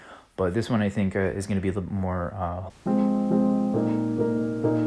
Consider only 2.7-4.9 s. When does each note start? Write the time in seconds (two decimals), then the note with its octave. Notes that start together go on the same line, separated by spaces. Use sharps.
2.86 F3 G#3 C4
3.30 F3 G#3 C4
3.74 A#2 A#3 D#4
4.18 A#2 A#3 D#4
4.64 A#2 A#3 D#4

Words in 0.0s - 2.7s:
But this one I think uh, is going to be a little more uh, a